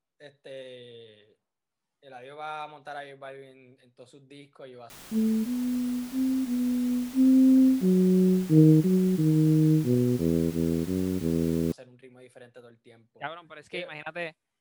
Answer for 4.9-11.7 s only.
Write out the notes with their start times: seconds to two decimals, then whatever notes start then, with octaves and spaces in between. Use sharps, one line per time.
5.12 A3
5.46 B3
6.13 C4
6.47 B3
7.15 C4
7.82 F#3
8.50 D#3
8.84 F#3
9.18 D#3
9.85 B2
10.19 E2
10.53 E2
10.87 F#2
11.21 E2